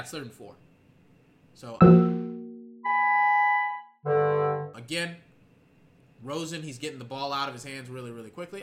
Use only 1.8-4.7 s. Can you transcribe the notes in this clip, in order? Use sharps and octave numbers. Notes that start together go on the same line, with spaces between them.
F3 A#3 F#4 A#4 E6
G#5 B5
G2 D3